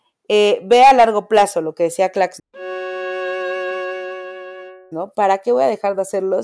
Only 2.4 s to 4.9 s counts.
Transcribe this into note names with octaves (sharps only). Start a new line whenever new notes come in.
F#4 C#5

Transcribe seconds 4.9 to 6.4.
¿no? ¿Para qué voy a dejar de hacerlo